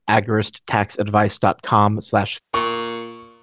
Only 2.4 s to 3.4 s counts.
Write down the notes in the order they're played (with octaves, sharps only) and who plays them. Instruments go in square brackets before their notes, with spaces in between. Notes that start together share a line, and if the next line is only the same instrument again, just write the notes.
[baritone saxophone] A#2 [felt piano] C#6